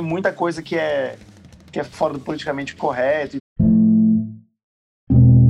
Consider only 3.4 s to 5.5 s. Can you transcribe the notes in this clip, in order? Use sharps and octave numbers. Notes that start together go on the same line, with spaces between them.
A2 F3 A3
E2 B2 G#3 C4